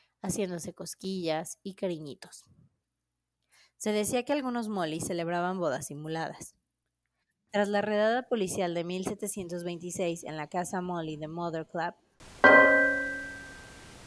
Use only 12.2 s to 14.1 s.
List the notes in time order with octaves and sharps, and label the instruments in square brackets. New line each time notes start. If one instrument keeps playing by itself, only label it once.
[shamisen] C#4 C5 D#5 [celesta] G6 B6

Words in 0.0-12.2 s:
haciéndose cosquillas y cariñitos. Se decía que algunos molis celebraban bodas simuladas. Tras la redada policial de 1726 en la casa Molly de Mother Club,